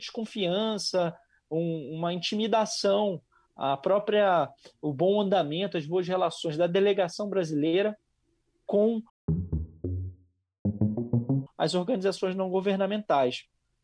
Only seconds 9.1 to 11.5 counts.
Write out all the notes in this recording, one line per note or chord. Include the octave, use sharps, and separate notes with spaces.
E2
F#2
E2
F#2
G#2
A2
B2
B2
C#3